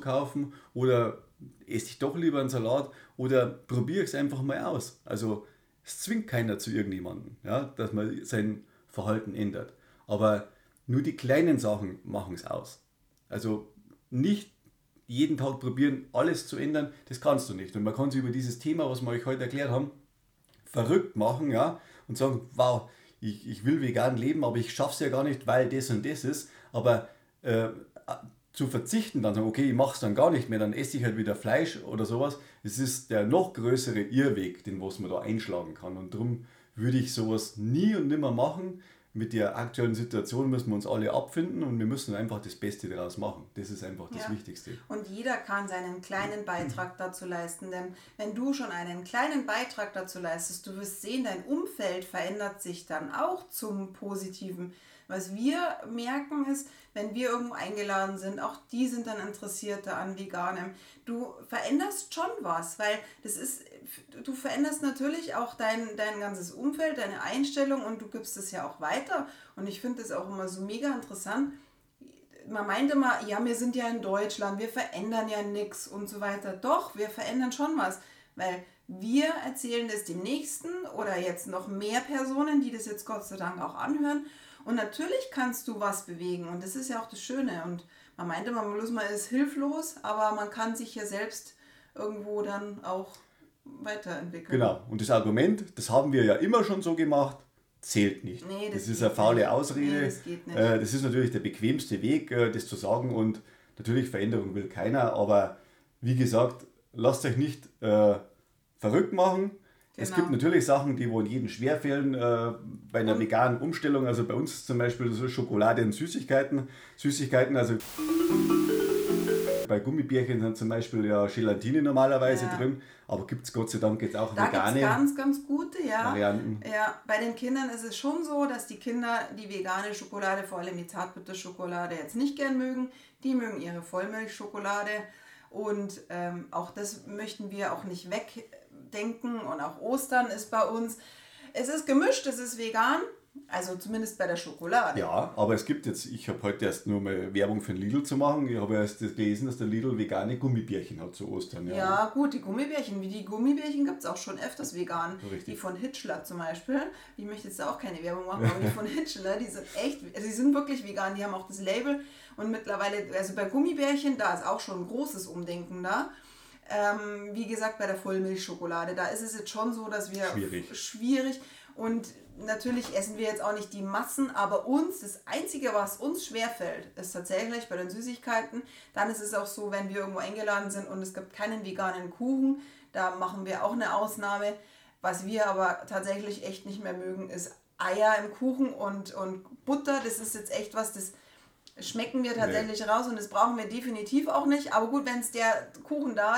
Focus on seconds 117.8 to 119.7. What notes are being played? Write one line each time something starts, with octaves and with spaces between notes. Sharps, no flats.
D#4
E4
F4
E3 G#3 C#4 E4 F#4
D#4 F4
G4 A4
G4
F#4 G#4
F3 A3 D4 F4 G4
G4 A4
B4 C#5